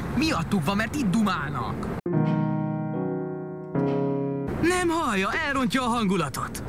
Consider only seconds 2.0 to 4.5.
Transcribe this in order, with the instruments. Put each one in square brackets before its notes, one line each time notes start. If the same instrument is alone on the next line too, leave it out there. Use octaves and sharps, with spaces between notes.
[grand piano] F3
[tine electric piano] B2 G#3 B3 [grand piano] D#3
[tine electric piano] F#3 C#4 F#4 B4
[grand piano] C#3 [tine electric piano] F3 B3 D#4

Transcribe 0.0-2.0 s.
Miattuk van, mert itt dumálnak.